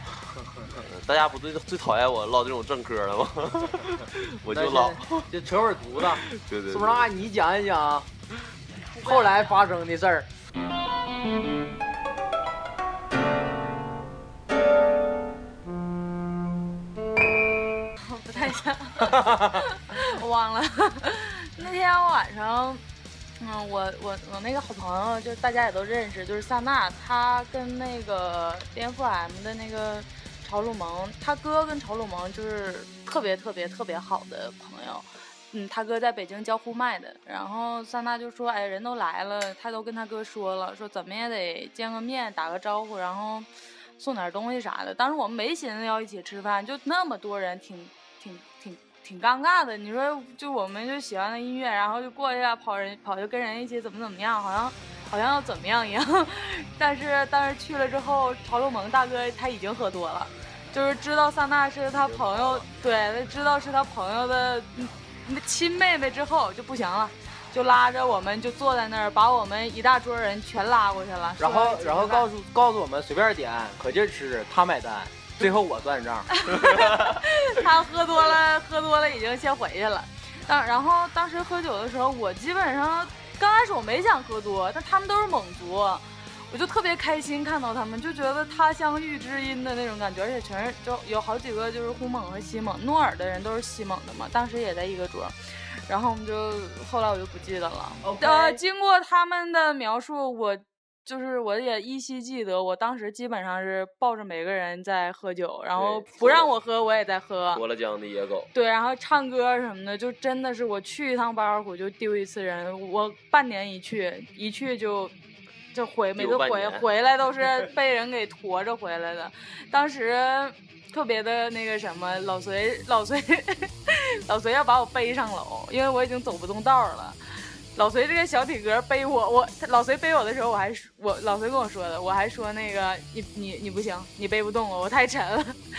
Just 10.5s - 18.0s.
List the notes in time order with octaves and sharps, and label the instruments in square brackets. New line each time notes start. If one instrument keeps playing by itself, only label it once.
[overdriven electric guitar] F2
F4
B4
B3
A3
D3
[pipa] G#5
A5
C#5
G4
E5
B5
F5
F#4
[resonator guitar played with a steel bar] A#2 C#3 F#3 A3 A#3 C4
G#3 A#3 B3 C#4 A4 D5
[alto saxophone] F3
A3
[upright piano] D7 D#7